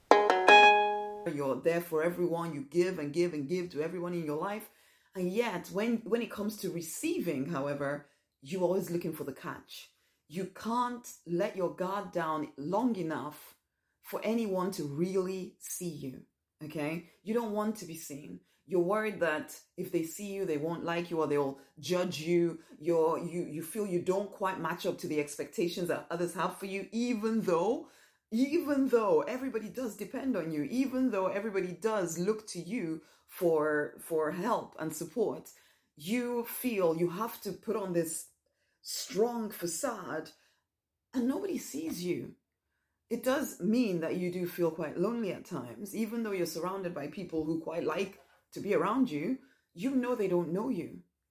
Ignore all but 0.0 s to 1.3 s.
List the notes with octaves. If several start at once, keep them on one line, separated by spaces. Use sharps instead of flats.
G#3
F#3
G#3 G#5